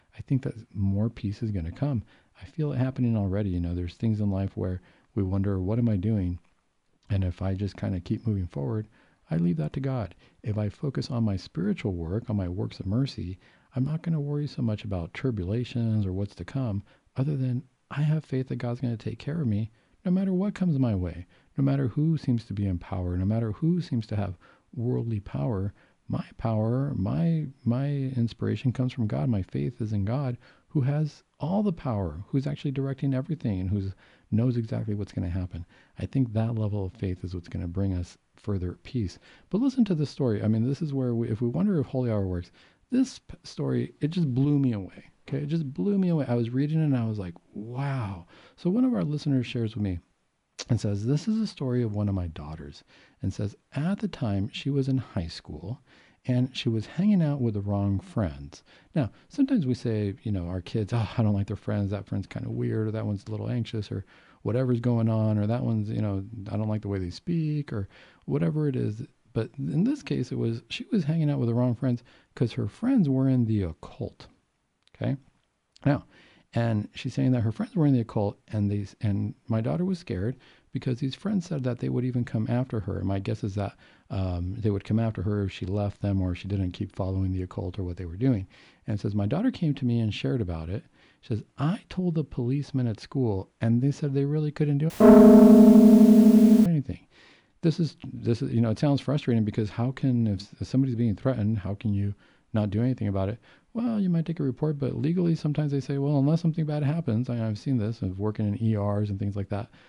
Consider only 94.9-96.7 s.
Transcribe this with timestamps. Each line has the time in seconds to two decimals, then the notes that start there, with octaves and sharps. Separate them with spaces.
95.00 G#3 A3 B3 A#4